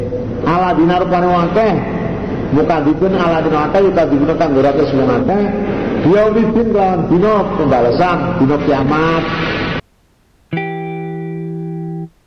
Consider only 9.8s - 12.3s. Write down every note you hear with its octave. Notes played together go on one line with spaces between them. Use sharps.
E3 G4